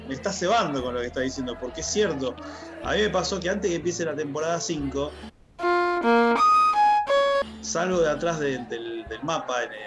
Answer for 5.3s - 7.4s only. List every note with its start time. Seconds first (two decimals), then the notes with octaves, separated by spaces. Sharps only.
5.61 F4
6.04 A#3
6.37 D#6
6.75 G#5
7.08 C#5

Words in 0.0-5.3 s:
me está cebando con lo que está diciendo, porque es cierto. A mí me pasó que antes que empiece la temporada 5,